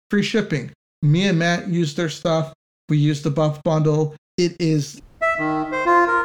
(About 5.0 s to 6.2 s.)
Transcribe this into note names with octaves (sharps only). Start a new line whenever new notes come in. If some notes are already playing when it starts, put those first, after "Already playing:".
E5
D#3
C5
F4
A#4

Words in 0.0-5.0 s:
free shipping. Me and Matt use their stuff. We use the buff bundle. It is